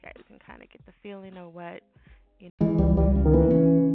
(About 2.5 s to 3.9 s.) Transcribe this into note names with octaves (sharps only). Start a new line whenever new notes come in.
E3 G#3
C#2 G3
C#2 G3
C#3
D#3
E3 A#3
C#4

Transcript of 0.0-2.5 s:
guys can kind of get the feeling of what you